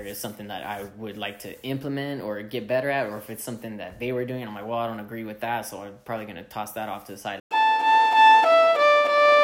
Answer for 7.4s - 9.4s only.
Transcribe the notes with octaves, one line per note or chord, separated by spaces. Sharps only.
A5
A5
A5
E5
D5
D5